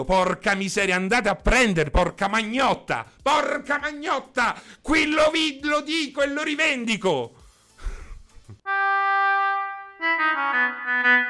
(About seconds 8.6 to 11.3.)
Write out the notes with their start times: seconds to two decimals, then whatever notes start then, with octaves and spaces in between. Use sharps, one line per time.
8.67 G4
10.02 E4
10.19 D#4
10.36 C#4
10.53 B3
10.87 B3
11.03 B3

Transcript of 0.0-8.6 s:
porca miseria, andate a prendere, porca magnotta. Porca magnotta! Qui lo, vi, dico e lo rivendico.